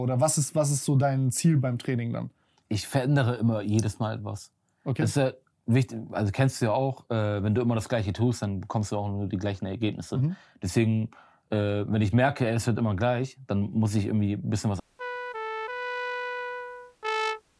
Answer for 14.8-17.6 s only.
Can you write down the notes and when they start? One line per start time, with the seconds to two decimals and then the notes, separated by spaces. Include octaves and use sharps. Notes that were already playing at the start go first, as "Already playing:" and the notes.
15.00 B4
15.34 A4
15.68 B4
17.04 A4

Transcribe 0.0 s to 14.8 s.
oder was ist, was ist so dein Ziel beim Training dann? Ich verändere immer jedes Mal etwas. Okay. Das ist ja wichtig, also kennst du ja auch, äh, wenn du immer das Gleiche tust, dann bekommst du auch nur die gleichen Ergebnisse. Mhm. Deswegen, äh, wenn ich merke, es wird immer gleich, dann muss ich irgendwie ein bisschen was